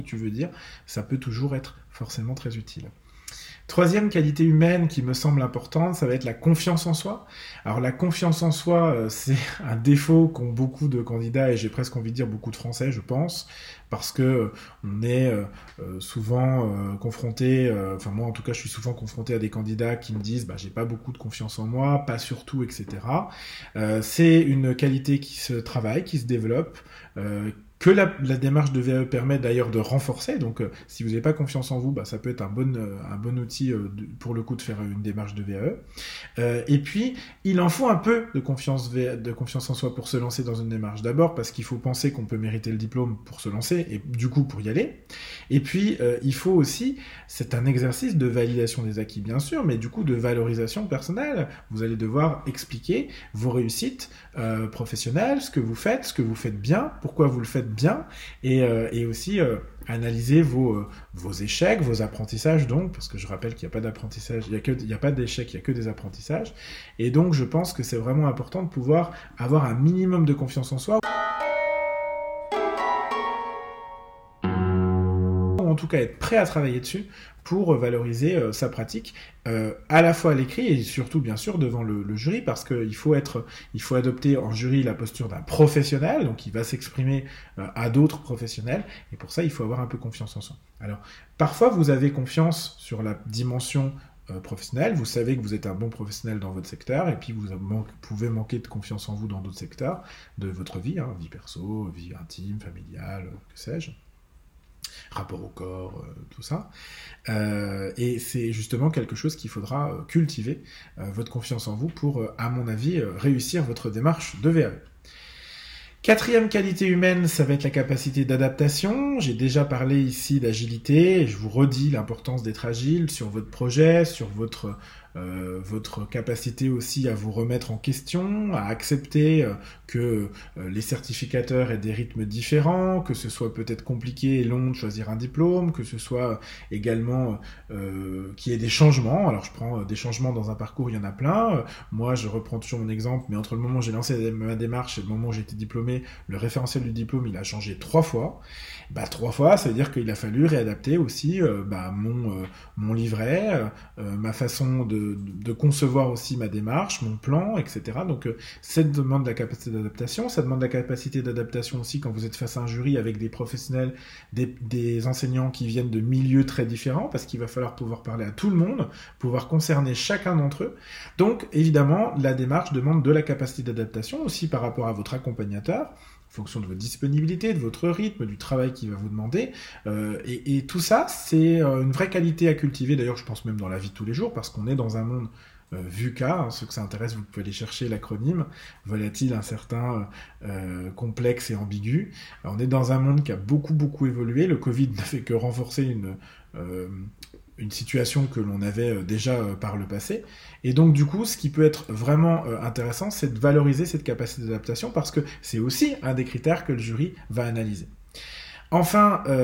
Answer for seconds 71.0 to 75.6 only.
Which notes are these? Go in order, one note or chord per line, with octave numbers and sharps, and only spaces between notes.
D#5 E5 G#5 A5 F#6
D#4 D5 C#7
E4 G4 G#4 G5 E6
C#5 F#5 G#5 A#5 B5
A#4 C#5
F#2